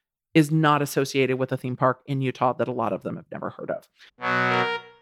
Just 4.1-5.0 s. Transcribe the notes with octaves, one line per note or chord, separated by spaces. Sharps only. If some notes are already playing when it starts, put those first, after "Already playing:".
B2 F#3
A#4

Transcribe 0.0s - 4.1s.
is not associated with a theme park in Utah that a lot of them have never heard of.